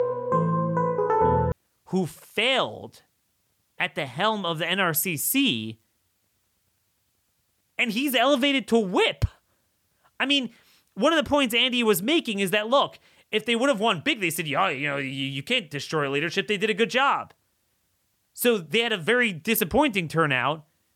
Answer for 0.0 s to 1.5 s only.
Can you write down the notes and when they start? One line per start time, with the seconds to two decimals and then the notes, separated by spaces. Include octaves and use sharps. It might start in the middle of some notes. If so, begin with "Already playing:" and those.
Already playing: B2 B4 C5
0.31 A2 E3 A3 C5
0.77 B4
0.98 G#4
1.10 A4
1.21 E2 B2 A3 B4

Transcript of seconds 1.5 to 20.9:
who failed at the helm of the NRCC. And he's elevated to whip. I mean, one of the points Andy was making is that look, if they would have won big, they said, yeah, you know, you, you can't destroy leadership. They did a good job. So they had a very disappointing turnout.